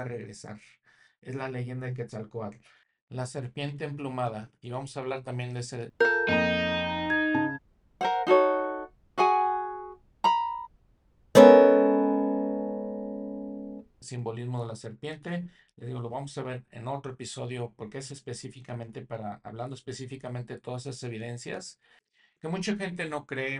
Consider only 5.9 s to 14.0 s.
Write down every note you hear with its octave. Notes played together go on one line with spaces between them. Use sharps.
F4 A4 A#4 G6
F2 A#3 D#4 A#5
G#6
C#3 A5
A#4 C5 F#5
D#4 F#4 A4 C#5
F#4 G#4 F#5 G#5
A#5 B5
G#3 B3 C#4 A4 A#4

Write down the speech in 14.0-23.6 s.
simbolismo de la serpiente. Digo, lo vamos a ver en otro episodio porque es específicamente para, hablando específicamente de todas esas evidencias, que mucha gente no cree,